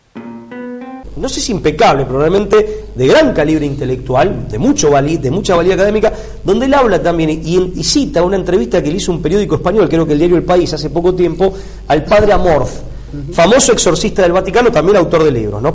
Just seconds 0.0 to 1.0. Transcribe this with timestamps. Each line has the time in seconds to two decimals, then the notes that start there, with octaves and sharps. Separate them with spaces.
0.17 A#2
0.51 B3
0.81 C4